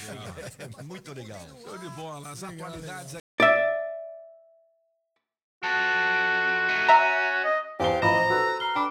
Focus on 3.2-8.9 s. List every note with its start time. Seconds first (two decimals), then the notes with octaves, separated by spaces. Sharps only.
3.40 D5 E5
5.63 F3 F#4 A4
6.69 A3 D#4
6.89 C#4 E5 A#5
7.44 D#5
7.80 E2 G4 C5 F5 G7
8.02 A1 F3 F4 D#5 A#5 B5 E7
8.15 C5
8.30 F#4 A4 B4 E6
8.60 A#5 F6 C7 G7
8.75 D4 G5 B5 D6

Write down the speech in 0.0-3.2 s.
É muito legal. Show de bola. As Legal, atualidades legal.